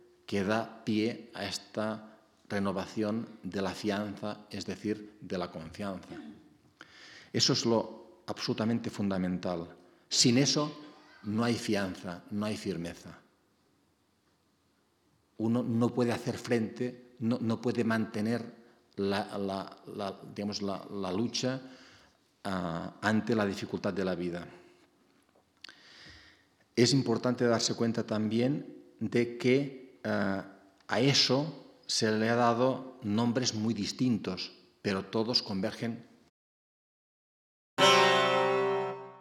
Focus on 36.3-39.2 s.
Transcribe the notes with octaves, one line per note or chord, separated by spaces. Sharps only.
C3 F#3 G3